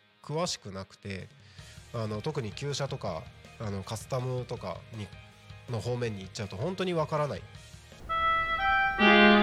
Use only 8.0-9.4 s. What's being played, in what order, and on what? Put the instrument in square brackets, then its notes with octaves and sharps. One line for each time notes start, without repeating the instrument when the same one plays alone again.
[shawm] E5
G5
[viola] G#3 F4 [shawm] G4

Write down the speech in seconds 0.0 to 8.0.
詳しくなくてあの特に旧車とかあのカスタムとかにの方面に行っちゃうと本当にわからない。